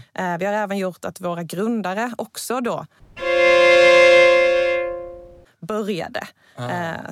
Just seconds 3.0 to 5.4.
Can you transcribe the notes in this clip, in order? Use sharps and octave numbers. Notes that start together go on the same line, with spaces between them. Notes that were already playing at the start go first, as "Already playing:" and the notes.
F4 C5 C#5